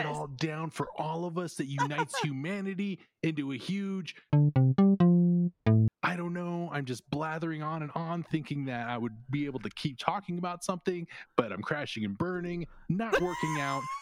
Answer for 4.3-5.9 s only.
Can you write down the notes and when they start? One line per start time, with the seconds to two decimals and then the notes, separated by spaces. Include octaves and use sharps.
4.33 D3
4.56 C3
4.78 G3
5.00 F3
5.66 A2